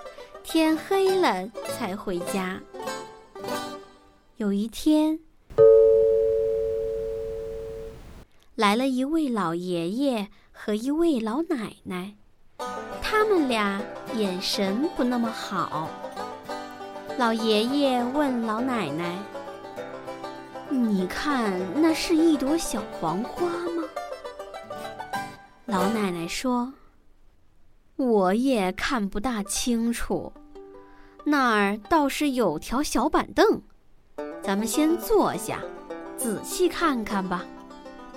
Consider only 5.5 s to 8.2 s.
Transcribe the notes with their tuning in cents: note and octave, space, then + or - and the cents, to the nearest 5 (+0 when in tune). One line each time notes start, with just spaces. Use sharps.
A4 +30 C#5 +5